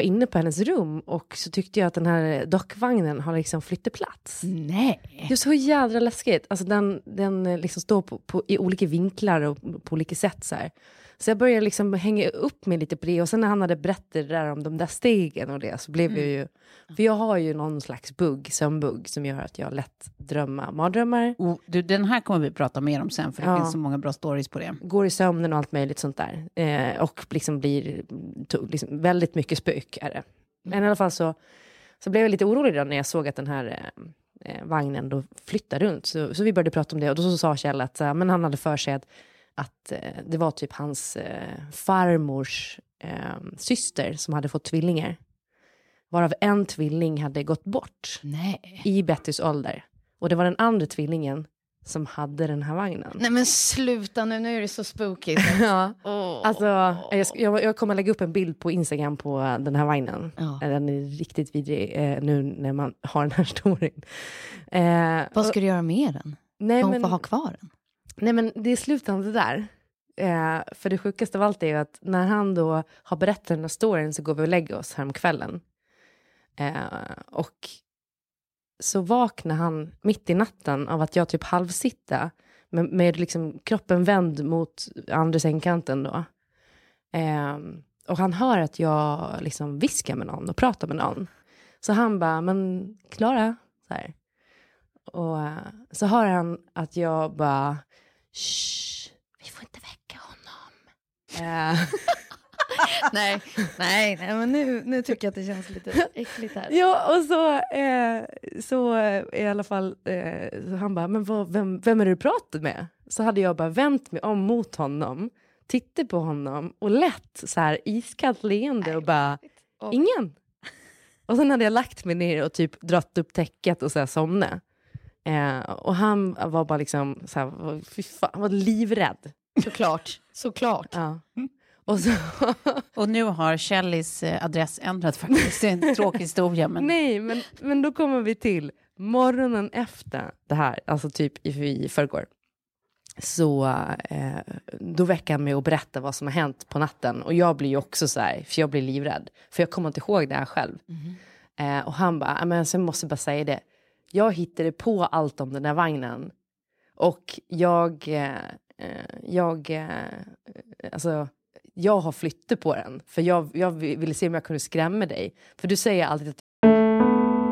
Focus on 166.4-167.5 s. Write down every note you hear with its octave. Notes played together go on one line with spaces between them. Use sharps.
A3
B3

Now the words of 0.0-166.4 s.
inne på hennes rum och så tyckte jag att den här dockvagnen har liksom flyttat plats. Nej. Det är så jädra läskigt. Alltså den, den liksom står på, på, i olika vinklar och på olika sätt. Så, här. Så jag började liksom hänga upp mig lite på det. Och sen när han hade berättat det där om de där stegen och det, så blev jag ju... För jag har ju någon slags bugg, sömnbugg, som gör att jag lätt drömmer mardrömmar. Oh, du, den här kommer vi prata mer om sen, för det Ja. finns så många bra stories på det. Går i sömnen och allt möjligt sånt där. Eh, och liksom blir liksom, väldigt mycket spök är det. Men i alla fall så, så blev jag lite orolig då när jag såg att den här eh, vagnen då flyttade runt. Så, så vi började prata om det och då så sa Kjell att men han hade för sig att, att eh, det var typ hans eh, farmors eh, syster som hade fått tvillingar. Varav en tvilling hade gått bort Nej. i Bettys ålder. Och det var den andra tvillingen som hade den här vagnen. Nej men sluta nu, nu är det så spooky. Ja. Åh. Alltså, jag, jag, jag kommer lägga upp en bild på Instagram på eh, den här vagnen. Ja. Eh, Den är riktigt vidrig eh, nu när man har den här storyn. Eh, Vad ska du göra med den? nej, Hon men, får ha kvar den nej men det är slutande där. Eh, för det sjukaste av allt är ju att när han då har berättat den här storyn så går vi och lägger oss häromkvällen. Eh, och så vaknar han mitt i natten av att jag typ halvsitta med, med liksom kroppen vänd mot andra sängkanten då. Eh, och han hör att jag liksom viskar med någon och pratar med någon. Så han bara, men Klara, så här och eh, så hör han att jag bara, Shh, vi får inte väcka honom. Eh, nej, nej, nej, men nu, nu tycker jag att det känns lite äckligt här. Ja, och så, eh, så eh, i alla fall, eh, han bara, men vad, vem, vem är det du pratar med? Så hade jag bara vänt mig om mot honom, tittat på honom och lätt så här iskallt leende och bara, Och- ingen. Och sen hade jag lagt mig ner och typ dratt upp täcket och så här somnat. Eh, och han var bara liksom, så här, fy fan, han var livrädd. Såklart, såklart. Ja. Och så, Och nu har Kellys eh, adress ändrat faktiskt. Det är en tråkig historia. Men... Nej, men, men då kommer vi till morgonen efter det här, alltså typ i, i förrgår. Så eh, då väcker han mig och berättar vad som har hänt på natten. Och jag blir ju också så här, för jag blir livrädd. För jag kommer inte ihåg det här själv. Eh, och han bara, "Ja, men alltså, jag måste bara säga det. Jag hittade på allt om den där vagnen. Och jag, eh, eh, jag, eh, alltså, jag har flyttat på den. För jag, jag ville se om jag kunde skrämma dig. För du säger alltid att